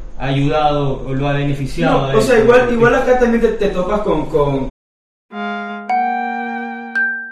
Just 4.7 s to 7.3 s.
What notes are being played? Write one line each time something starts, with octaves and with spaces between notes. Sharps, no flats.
G#3 F5
A#3 F#5 G5
G6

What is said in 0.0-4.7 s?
ha ayudado o lo ha beneficiado? No, o sea, esto? igual, igual acá también te, te topas con, con,